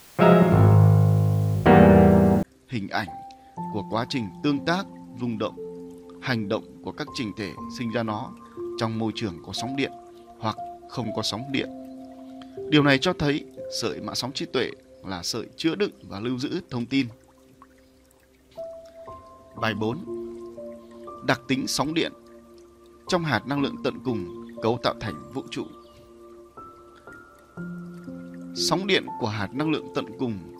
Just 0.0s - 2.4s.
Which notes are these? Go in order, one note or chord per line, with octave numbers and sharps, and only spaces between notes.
F3 F#3 G#3 E5 F5 A#5
G#1
E2 G#2 G3 A#3 B3